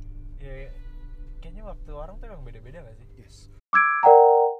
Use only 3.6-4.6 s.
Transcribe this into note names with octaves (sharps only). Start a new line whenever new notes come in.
D6 E6 G#6 D7
A#4 D5 F#5 G5 A#5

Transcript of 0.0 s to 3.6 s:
ya kayaknya waktu orang tuh emang beda-beda gak sih? Yes.